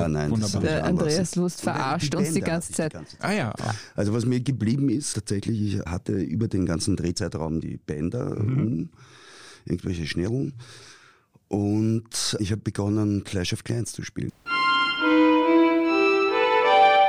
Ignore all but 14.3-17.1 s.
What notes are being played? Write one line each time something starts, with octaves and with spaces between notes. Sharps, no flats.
C6 F6
D#4 B4
E4
G4 E6
A4 B4
D5 G5